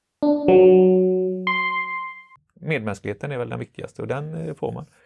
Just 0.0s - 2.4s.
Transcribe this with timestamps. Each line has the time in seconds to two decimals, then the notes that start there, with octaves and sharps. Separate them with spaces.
0.23 D4
0.48 F#3
1.47 C6